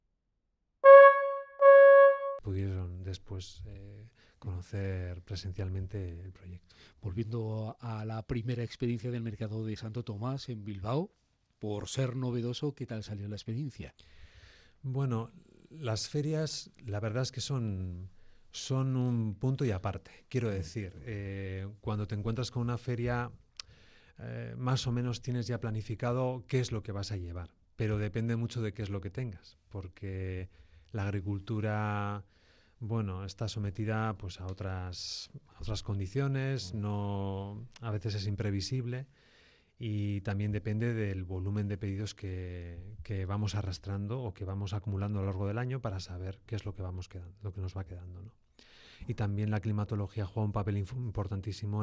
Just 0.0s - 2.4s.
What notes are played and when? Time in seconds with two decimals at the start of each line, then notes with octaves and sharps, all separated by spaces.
0.85 C#5
1.62 C#5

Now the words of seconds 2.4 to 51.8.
pudieron después eh, conocer presencialmente el proyecto. Volviendo a la primera experiencia del mercado de Santo Tomás en Bilbao, por ser novedoso, ¿qué tal salió la experiencia? Bueno, las ferias, la verdad es que son, son un punto y aparte. Quiero decir, eh, cuando te encuentras con una feria, eh, más o menos tienes ya planificado qué es lo que vas a llevar, pero depende mucho de qué es lo que tengas, porque la agricultura bueno, está sometida pues a otras, a otras condiciones, no a veces es imprevisible y también depende del volumen de pedidos que, vamos arrastrando o que vamos acumulando a lo largo del año para saber qué es lo que vamos quedando, lo que nos va quedando, ¿no? Y también la climatología juega un papel importantísimo